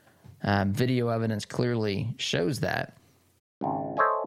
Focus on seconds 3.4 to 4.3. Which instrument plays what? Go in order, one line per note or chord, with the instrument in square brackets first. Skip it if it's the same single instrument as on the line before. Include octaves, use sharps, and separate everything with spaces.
[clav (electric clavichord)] G#1 C#2
A4 C5 C#5 D#5 E5 G#5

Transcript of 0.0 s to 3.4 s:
Uh, video evidence clearly shows that.